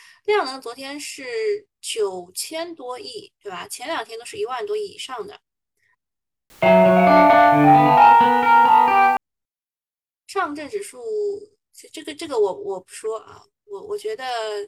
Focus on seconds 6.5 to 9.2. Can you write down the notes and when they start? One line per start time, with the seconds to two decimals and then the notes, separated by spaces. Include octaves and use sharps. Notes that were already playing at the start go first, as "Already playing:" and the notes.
6.62 F#3 E5
6.86 F#3
6.97 F5
7.07 D4 E5
7.17 F5
7.30 D4 F5
7.52 D3
7.64 G5
7.75 B3
7.86 A5
7.97 A#4 G#5
8.21 B3
8.43 A#4
8.65 B3 A5
8.88 G4